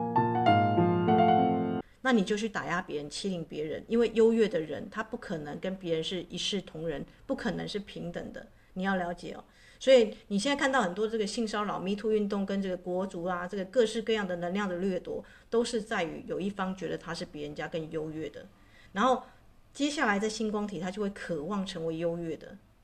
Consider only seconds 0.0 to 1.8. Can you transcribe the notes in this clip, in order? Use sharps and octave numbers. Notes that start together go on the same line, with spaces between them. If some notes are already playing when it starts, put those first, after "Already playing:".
Already playing: A#2 F3 A#3 G#5
A#2 A5
F#5
G#2 F5
F3
A3 F#5
F5
F#5
C4